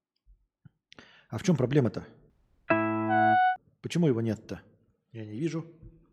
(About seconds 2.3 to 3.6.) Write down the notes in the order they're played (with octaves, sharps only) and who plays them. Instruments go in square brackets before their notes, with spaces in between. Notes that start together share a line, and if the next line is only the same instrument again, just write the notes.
[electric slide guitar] A2 E4 E5
[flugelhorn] F#5